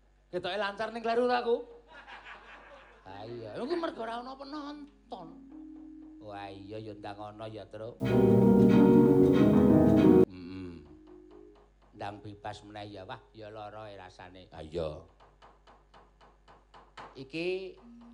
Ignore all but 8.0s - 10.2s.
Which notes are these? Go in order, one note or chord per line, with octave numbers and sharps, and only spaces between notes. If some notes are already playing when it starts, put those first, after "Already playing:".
Already playing: C2
B2 G3 A#3
C2
B2 G3 A#3
C#3
F#3 A#3 D4
C#3
F#3 A#3 D4
E2
C3 D#3 G#3
E2
C3 D#3 G#3
C3
D#3 F#3 A#3